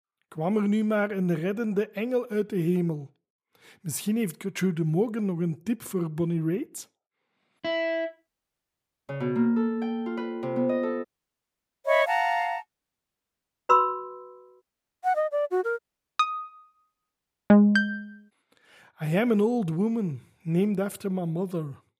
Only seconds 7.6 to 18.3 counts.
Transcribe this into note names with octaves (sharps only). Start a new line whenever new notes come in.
E4
C#3
B2
A#3
A4
G5
F4
B4
C3
B3
D#5
A4
C#5 D#5 E5 B5
F5 F#5 A5 A#5
F#4 B4 B5 C6 E6
F#5
D#5
D5
F#4
A#4
D#6
G#3
G6